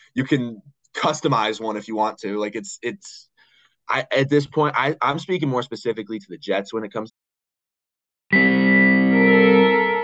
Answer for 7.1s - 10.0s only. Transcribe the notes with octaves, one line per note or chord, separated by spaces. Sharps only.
G3 C4 B6
A4 A#4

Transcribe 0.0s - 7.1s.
you can customize one if you want to. Like it's it's I at this point I I'm speaking more specifically to the Jets when it comes